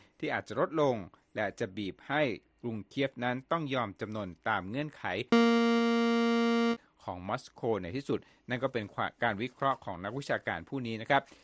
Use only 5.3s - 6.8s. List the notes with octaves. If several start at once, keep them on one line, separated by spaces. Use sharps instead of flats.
A#3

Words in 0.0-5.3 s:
ที่อาจจะลดลงและจะบีบให้กรุงเคียฟนั้นต้องยอมจำนนตามเงื่อนไข